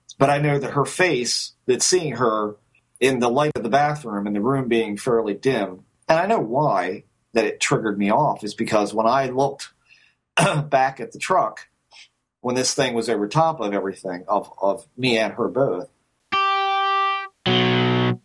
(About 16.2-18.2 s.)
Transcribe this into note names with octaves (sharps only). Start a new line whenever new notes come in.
G4
B2 F#3